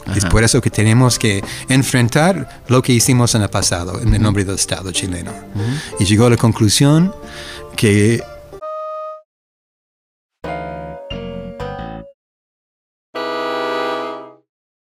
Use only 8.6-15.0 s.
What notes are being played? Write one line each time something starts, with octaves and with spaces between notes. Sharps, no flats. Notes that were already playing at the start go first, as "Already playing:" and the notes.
D#5
D2 C3 E3 A3 D#4 B4 C#5 F5
F1 A2 F#3 A#3 F7
G1 B3 C4 G5
A1
C3 D#4 E4 G4 G#4 B4